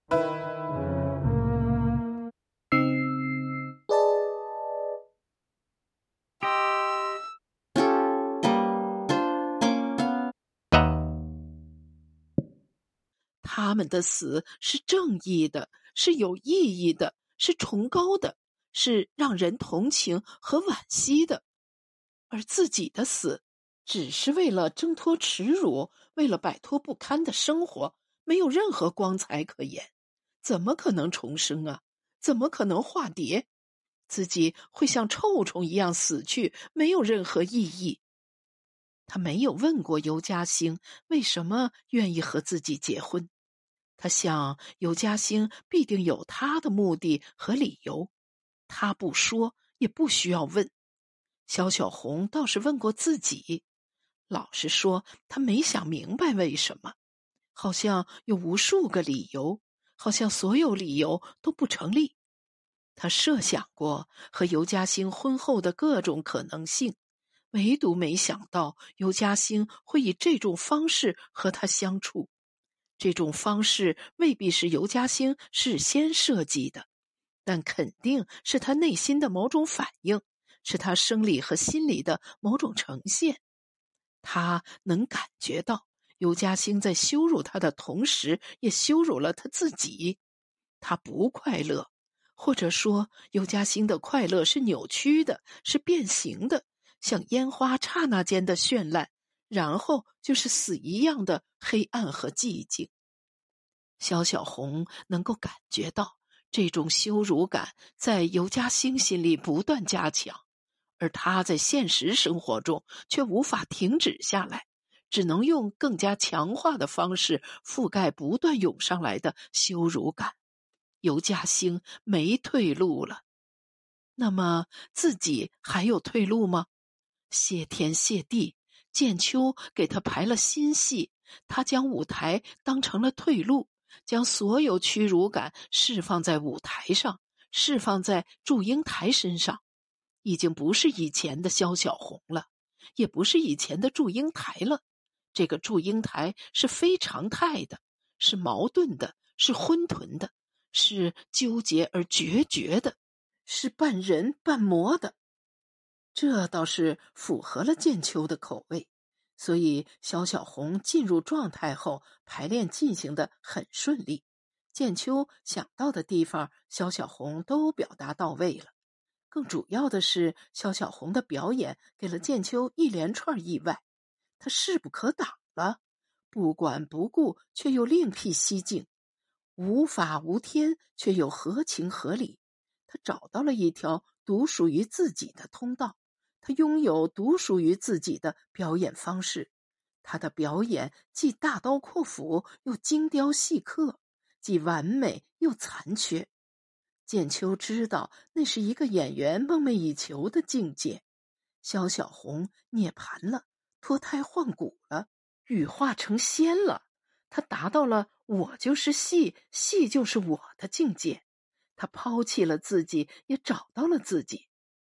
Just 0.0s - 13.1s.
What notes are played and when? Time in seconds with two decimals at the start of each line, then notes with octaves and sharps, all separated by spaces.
0.11 D#3 E4 B4
0.68 F2 C#3 C#4
1.24 C2 A2 C#3 A#3
2.72 C#3 C4 D#4 E6 C7
3.89 G#4 B4 D5 D#5 A5
6.43 G4 D#5 G5 C6 E6
7.76 C#4 F4 G4 A4
8.43 G3 A#3 B4 D#5
9.09 D4 F4 C5
9.61 A#3 C#4 C6 D6
9.98 B3 F5
10.72 D#2 B4 D#5 E5 F#5 A#5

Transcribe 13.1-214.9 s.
他们的死是正义的，是有意义的，是崇高的，是让人同情和惋惜的。而自己的死，只是为了挣脱耻辱，为了摆脱不堪的生活，没有任何光彩可言。怎么可能重生啊？怎么可能化蝶？自己会像臭虫一样死去，没有任何意义。他没有问过尤嘉兴为什么愿意和自己结婚，他想尤嘉兴必定有他的目的和理由，他不说也不需要问。肖小红倒是问过自己，老实说，他没想明白为什么，好像有无数个理由，好像所有理由都不成立。他设想过和尤嘉兴婚后的各种可能性，唯独没想到尤嘉兴会以这种方式和他相处。这种方式未必是尤嘉兴事先设计的，但肯定是他内心的某种反应，是他生理和心理的某种呈现。他能感觉到尤嘉兴在羞辱他的同时，也羞辱了他自己。他不快乐。或者说，尤嘉欣的快乐是扭曲的，是变形的，像烟花刹那间的绚烂，然后就是死一样的黑暗和寂静。肖小红能够感觉到这种羞辱感在尤嘉欣心里不断加强，而他在现实生活中却无法停止下来，只能用更加强化的方式覆盖不断涌上来的羞辱感。尤嘉兴没退路了，那么自己还有退路吗？谢天谢地，建秋给他排了新戏，他将舞台当成了退路，将所有屈辱感释放在舞台上，释放在祝英台身上，已经不是以前的萧小红了，也不是以前的祝英台了。这个祝英台是非常态的，是矛盾的，是昏屯的。是纠结而决绝的，是半人半魔的，这倒是符合了剑秋的口味。所以肖小红进入状态后，排练进行的很顺利。剑秋想到的地方，肖小红都表达到位了。更主要的是，肖小红的表演给了剑秋一连串意外，他势不可挡了，不管不顾，却又另辟蹊径。无法无天，却又合情合理。他找到了一条独属于自己的通道，他拥有独属于自己的表演方式。他的表演既大刀阔斧，又精雕细刻；既完美又残缺。剑秋知道，那是一个演员梦寐以求的境界。萧小红涅槃了，脱胎换骨了，羽化成仙了。他达到了。我就是戏，戏就是我的境界。他抛弃了自己，也找到了自己。